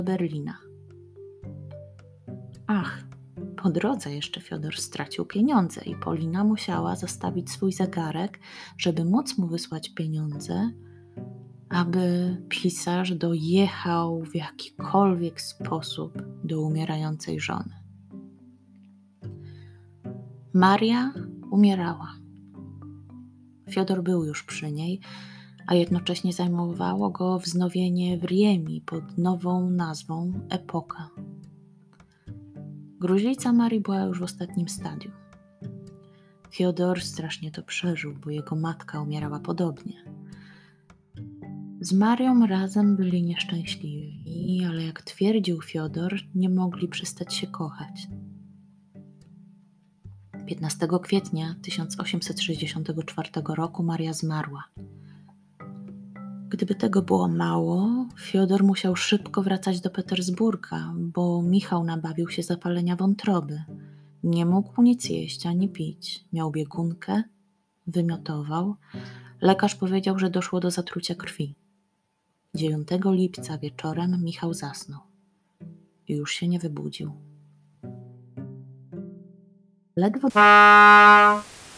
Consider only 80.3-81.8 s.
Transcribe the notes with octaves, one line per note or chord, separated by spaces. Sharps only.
G#3